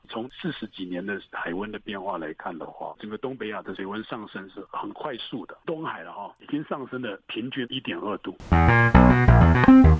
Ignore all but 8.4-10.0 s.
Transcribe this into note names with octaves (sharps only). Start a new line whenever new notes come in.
E2
A#2
B1
B2
A#1
E2
B2
C4
D#2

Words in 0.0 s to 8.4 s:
从四十几年的海温的变化来看的话，整个东北亚的水温上升是很快速的。东海了哈，已经上升了平均一点二度。